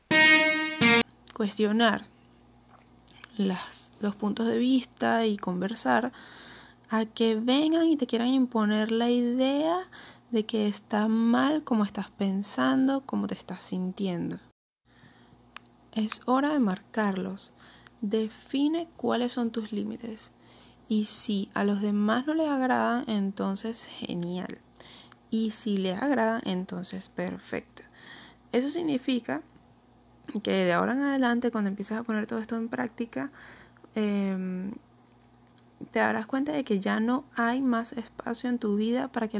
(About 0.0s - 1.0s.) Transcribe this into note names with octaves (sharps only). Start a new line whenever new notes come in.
D#4
A#3